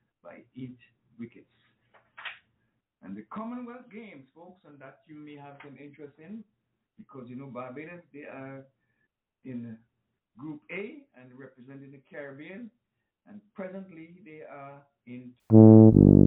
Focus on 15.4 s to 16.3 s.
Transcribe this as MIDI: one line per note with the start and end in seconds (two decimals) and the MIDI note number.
15.52 15.90 45
15.92 16.24 31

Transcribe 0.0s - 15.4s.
by eight wickets. And the Commonwealth Games, folks, and that you may have some interest in, because you know Barbados, they are in Group A and representing the Caribbean, and presently they are in